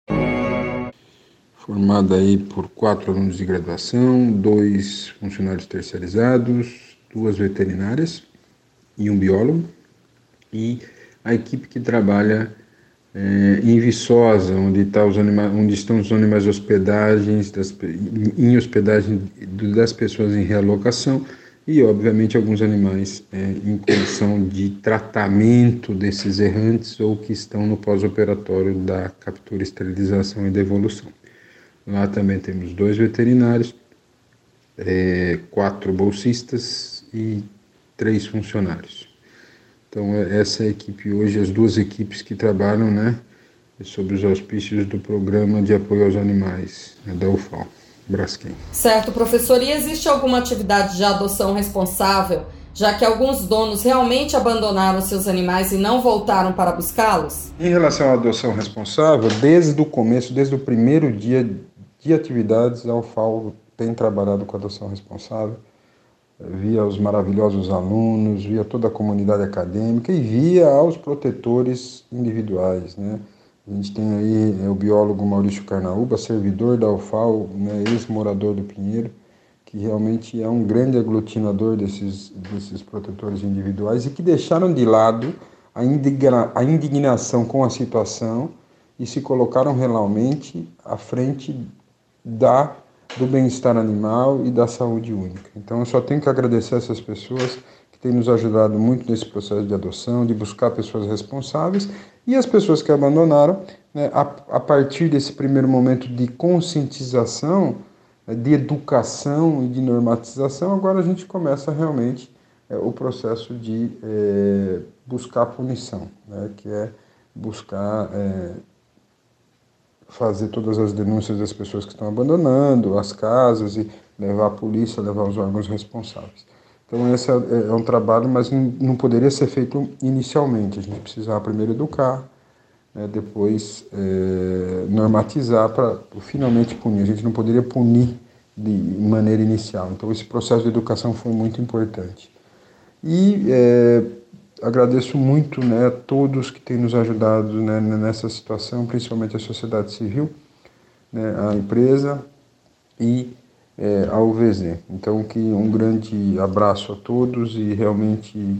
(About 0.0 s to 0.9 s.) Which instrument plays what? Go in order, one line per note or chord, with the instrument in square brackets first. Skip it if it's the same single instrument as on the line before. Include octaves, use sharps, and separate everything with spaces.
[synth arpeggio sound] G#1 [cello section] B2 C#5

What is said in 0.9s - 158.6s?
formada aí por quatro alunos de graduação, dois funcionários terceirizados, duas veterinárias e um biólogo, e a equipe que trabalha é, em Viçosa, onde, tá os animais, onde estão os animais hospedagens, das, em hospedagem das pessoas em realocação e, obviamente, alguns animais é, em condição de tratamento desses errantes ou que estão no pós-operatório da captura, esterilização e devolução. Lá também temos dois veterinários, é, quatro bolsistas e três funcionários. Então, é, essa é a equipe hoje, as duas equipes que trabalham, né, sob os auspícios do Programa de Apoio aos Animais, né, da UFAL, Braskem. Certo, professor. E existe alguma atividade de adoção responsável, já que alguns donos realmente abandonaram seus animais e não voltaram para buscá-los? Em relação à adoção responsável, desde o começo, desde o primeiro dia de atividades, a UFAL tem trabalhado com adoção responsável via os maravilhosos alunos, via toda a comunidade acadêmica e via aos protetores individuais. Né? A gente tem aí é, o biólogo Maurício Carnaúba, servidor da UFAL, né, ex-morador do Pinheiro, que realmente é um grande aglutinador desses, desses protetores individuais e que deixaram de lado a, indigna, a indignação com a situação e se colocaram realmente à frente da do bem-estar animal e da saúde única. Então eu só tenho que agradecer essas pessoas que têm nos ajudado muito nesse processo de adoção, de buscar pessoas responsáveis e as pessoas que abandonaram, né, a, a, partir desse primeiro momento de conscientização, né, de educação e de normatização, agora a gente começa realmente é, o processo de é, buscar punição, né, que é buscar é, fazer todas as denúncias das pessoas que estão abandonando as casas e levar a polícia, levar os órgãos responsáveis. Então esse é, é um trabalho, mas não poderia ser feito inicialmente. A gente precisava primeiro educar, né, depois é, normatizar para finalmente punir. A gente não poderia punir de maneira inicial. Então esse processo de educação foi muito importante. E é, agradeço muito né, a todos que têm nos ajudado né, nessa situação, principalmente a sociedade civil, né, a empresa e é, a UVZ. Então, que um grande abraço a todos e realmente